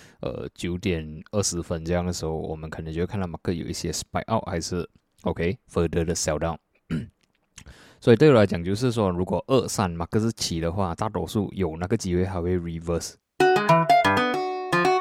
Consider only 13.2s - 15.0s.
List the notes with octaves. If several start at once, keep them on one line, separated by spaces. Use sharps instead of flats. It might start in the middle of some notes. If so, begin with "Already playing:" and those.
F#4
G#3
E3
F5
G2
B3
F#4
F3
F#4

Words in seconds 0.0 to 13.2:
呃九点二十分这样的时候，我们可能就会看到 market 有一些 spike out，还是 OK further 的 sell down。所以对我来讲，就是说，如果二三马克是起的话，大多数有那个机会还会 reverse。